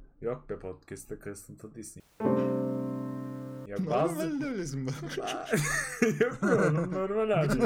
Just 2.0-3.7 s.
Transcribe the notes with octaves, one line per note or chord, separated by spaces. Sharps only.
A3
C3 G3 C4 D4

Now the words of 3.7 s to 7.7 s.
Ya bazı... Normalde öylesin ben. Yok be oğlum normal Bütün abi.